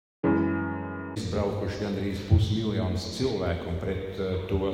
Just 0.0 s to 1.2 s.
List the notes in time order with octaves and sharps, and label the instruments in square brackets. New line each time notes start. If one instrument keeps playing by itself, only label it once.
[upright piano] F#2 E3 G#3 C#4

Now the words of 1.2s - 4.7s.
izbraukuši gandrīz pusmiljons cilvēku, un pret to